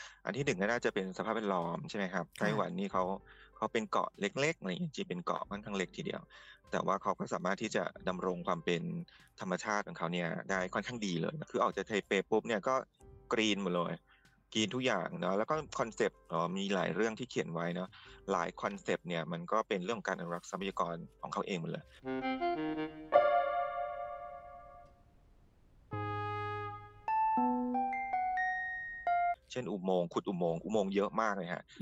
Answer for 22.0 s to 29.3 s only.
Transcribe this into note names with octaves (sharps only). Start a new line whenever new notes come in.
C3
C4
F4
D#3
D#3
C#5 D5 F5
G#2 G#4
A5
B3
G5
C7
F#5
A#6
F5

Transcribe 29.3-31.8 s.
เช่นอุโมงค์ขุดอุโมงค์อุโมงค์เยอะมากเลยฮะ